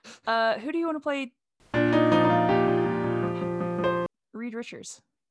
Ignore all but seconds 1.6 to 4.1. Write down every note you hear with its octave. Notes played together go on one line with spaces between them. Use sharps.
A#2 D4
A#2 D#4
F3 D#4
D#4
F3 F4
A#2 G4
A#2
A#2
A#2
F3
F3
F3
F3
C5